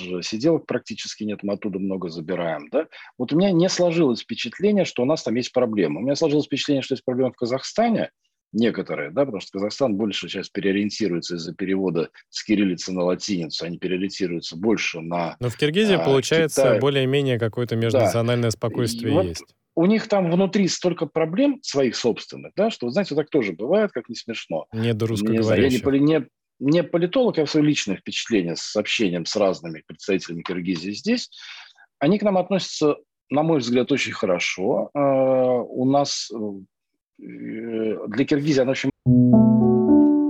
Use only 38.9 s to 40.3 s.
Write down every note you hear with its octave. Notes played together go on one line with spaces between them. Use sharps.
B2
A3
F#4
D4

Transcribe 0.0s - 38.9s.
же сиделок практически нет, мы оттуда много забираем, да. Вот у меня не сложилось впечатление, что у нас там есть проблемы. У меня сложилось впечатление, что есть проблемы в Казахстане, некоторые, да, потому что Казахстан больше сейчас переориентируется из-за перевода с кириллицы на латиницу, они переориентируются больше на Но в Киргизии, а, получается, Китай. более-менее какое-то межнациональное да. спокойствие вот есть. У них там внутри столько проблем своих собственных, да, что, знаете, так тоже бывает, как не смешно. Не до русскоговорящих. Я не, не, не политолог, я свое личное впечатление с общением с разными представителями Киргизии здесь. Они к нам относятся, на мой взгляд, очень хорошо. А, у нас для Киргизии она очень